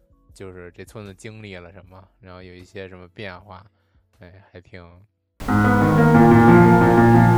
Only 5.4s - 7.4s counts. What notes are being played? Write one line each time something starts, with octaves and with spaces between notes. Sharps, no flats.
G#2
B3
D#3
A#3
A#2
A#2
F3
A#3
A#2
A#2
F3